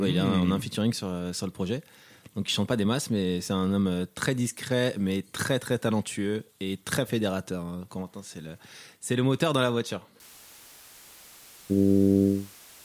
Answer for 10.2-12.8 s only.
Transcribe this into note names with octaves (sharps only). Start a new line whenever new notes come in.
G2